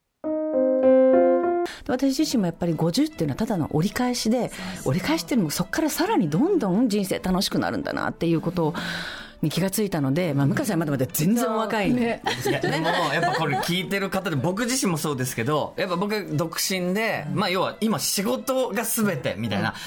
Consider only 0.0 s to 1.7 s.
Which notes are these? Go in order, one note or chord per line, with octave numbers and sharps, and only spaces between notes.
D#4
C4
C4
F4
F4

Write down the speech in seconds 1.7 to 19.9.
私自身もやっぱり50っていうのはただの折り返しで、折り返しっていうのもそこからさらにどんどん人生楽しくなるんだなっていうことを、に気がついたので、まあ、向井さんまだまだ全然お若い。ね。いやでも、やっぱこれ聞いてる方で、僕自身もそうですけど、やっぱ僕独身で、まあ要は今仕事が全てみたいな。